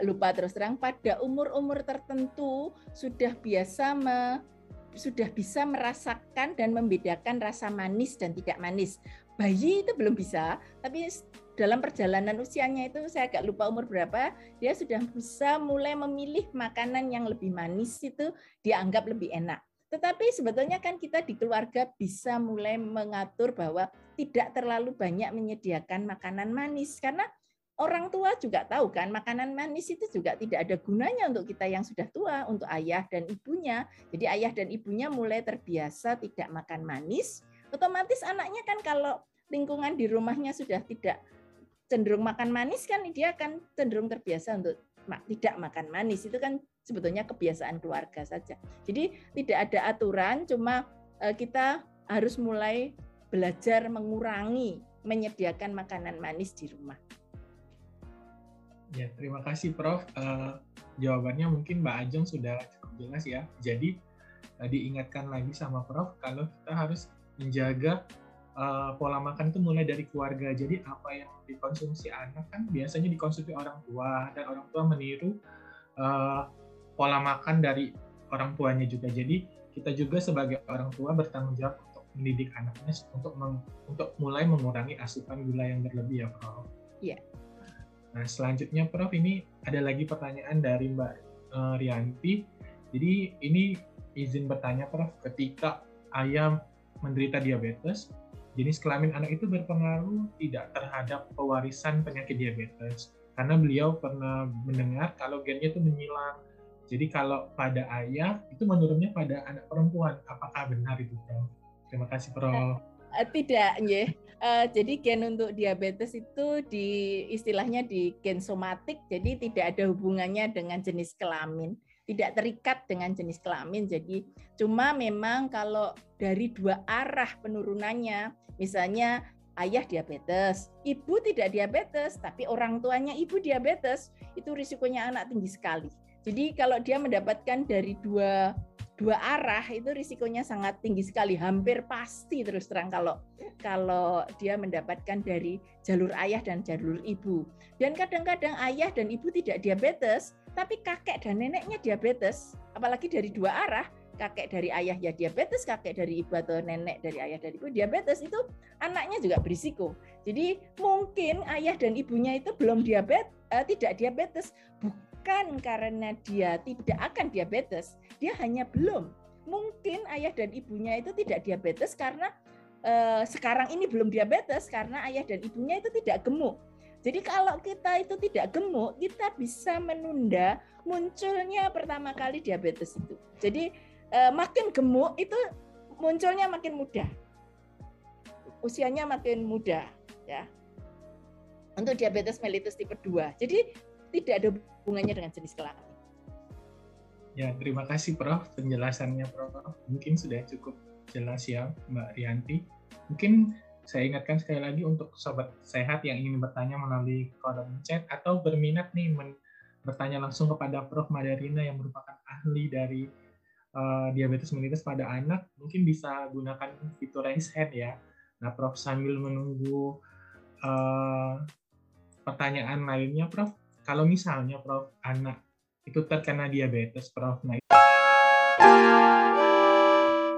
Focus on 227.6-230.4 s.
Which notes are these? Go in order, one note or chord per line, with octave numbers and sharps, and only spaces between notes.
C#5 F5 G#5 E6
A#3 F4 G4 G#5 A5
E4 D5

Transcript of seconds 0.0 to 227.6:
lupa terus terang pada umur-umur tertentu sudah biasa me, sudah bisa merasakan dan membedakan rasa manis dan tidak manis. Bayi itu belum bisa, tapi dalam perjalanan usianya itu saya agak lupa umur berapa, dia sudah bisa mulai memilih makanan yang lebih manis itu dianggap lebih enak. Tetapi sebetulnya kan kita di keluarga bisa mulai mengatur bahwa tidak terlalu banyak menyediakan makanan manis karena orang tua juga tahu kan makanan manis itu juga tidak ada gunanya untuk kita yang sudah tua, untuk ayah dan ibunya. Jadi ayah dan ibunya mulai terbiasa tidak makan manis, otomatis anaknya kan kalau lingkungan di rumahnya sudah tidak cenderung makan manis kan dia akan cenderung terbiasa untuk tidak makan manis itu kan sebetulnya kebiasaan keluarga saja. Jadi tidak ada aturan, cuma eh, kita harus mulai belajar mengurangi menyediakan makanan manis di rumah. Ya, terima kasih Prof. Uh, jawabannya mungkin Mbak Ajeng sudah cukup jelas ya. Jadi tadi ingatkan lagi sama Prof kalau kita harus menjaga uh, pola makan itu mulai dari keluarga. Jadi apa yang dikonsumsi anak kan biasanya dikonsumsi orang tua dan orang tua meniru uh, pola makan dari orang tuanya juga. Jadi kita juga sebagai orang tua bertanggung jawab untuk mendidik anaknya untuk meng, untuk mulai mengurangi asupan gula yang berlebih ya Prof. Iya. Nah selanjutnya Prof ini ada lagi pertanyaan dari Mbak uh, Rianti. Jadi ini izin bertanya Prof, ketika ayam menderita diabetes, jenis kelamin anak itu berpengaruh tidak terhadap pewarisan penyakit diabetes karena beliau pernah mendengar kalau gennya itu menyilang. Jadi kalau pada ayah itu menurunnya pada anak perempuan. Apakah benar itu, Prof? Terima kasih, Prof. Uh, tidak, ya. Uh, jadi gen untuk diabetes itu di istilahnya di gen somatik, jadi tidak ada hubungannya dengan jenis kelamin tidak terikat dengan jenis kelamin. Jadi cuma memang kalau dari dua arah penurunannya, misalnya ayah diabetes, ibu tidak diabetes, tapi orang tuanya ibu diabetes, itu risikonya anak tinggi sekali. Jadi kalau dia mendapatkan dari dua dua arah itu risikonya sangat tinggi sekali, hampir pasti terus terang kalau kalau dia mendapatkan dari jalur ayah dan jalur ibu. Dan kadang-kadang ayah dan ibu tidak diabetes, tapi kakek dan neneknya diabetes, apalagi dari dua arah, kakek dari ayah ya diabetes, kakek dari ibu atau nenek dari ayah dari ibu diabetes itu anaknya juga berisiko. Jadi mungkin ayah dan ibunya itu belum diabetes, eh, tidak diabetes, bukan karena dia tidak akan diabetes, dia hanya belum. Mungkin ayah dan ibunya itu tidak diabetes karena eh, sekarang ini belum diabetes karena ayah dan ibunya itu tidak gemuk. Jadi kalau kita itu tidak gemuk, kita bisa menunda munculnya pertama kali diabetes itu. Jadi eh, makin gemuk itu munculnya makin mudah. Usianya makin muda ya. Untuk diabetes mellitus tipe 2. Jadi tidak ada hubungannya dengan jenis kelamin. Ya, terima kasih Prof. Penjelasannya Prof. Mungkin sudah cukup jelas ya Mbak Rianti. Mungkin saya ingatkan sekali lagi untuk sobat sehat yang ingin bertanya melalui kolom chat atau berminat nih men bertanya langsung kepada Prof. Madarina yang merupakan ahli dari uh, diabetes mellitus pada anak, mungkin bisa gunakan fitur raise hand ya. Nah, Prof sambil menunggu uh, pertanyaan lainnya, Prof, kalau misalnya Prof anak itu terkena diabetes Prof, nah